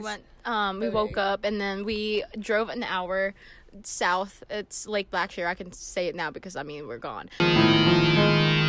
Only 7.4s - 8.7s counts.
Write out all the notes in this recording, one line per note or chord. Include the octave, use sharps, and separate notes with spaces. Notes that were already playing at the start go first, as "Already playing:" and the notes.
Already playing: D#3 F3 G#3
A2
F3
G#3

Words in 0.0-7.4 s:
We went. Um, we woke up and then we drove an hour south. It's Lake Blackshear. I can say it now because I mean we're gone.